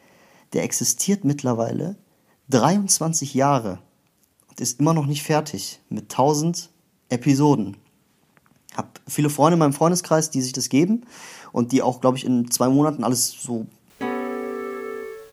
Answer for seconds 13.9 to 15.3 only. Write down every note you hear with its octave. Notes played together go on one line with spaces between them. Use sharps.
B3 C#4 G4 A4 C#5